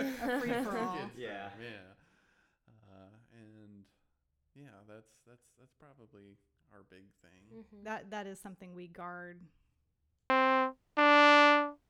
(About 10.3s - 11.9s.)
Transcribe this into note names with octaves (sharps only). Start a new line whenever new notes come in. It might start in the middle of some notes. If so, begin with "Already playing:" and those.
Already playing: C4
D4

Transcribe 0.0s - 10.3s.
A free for all. Yeah. time. yeah. Uh, and yeah, that's that's that's probably our big thing. Mhm. That that is something we guard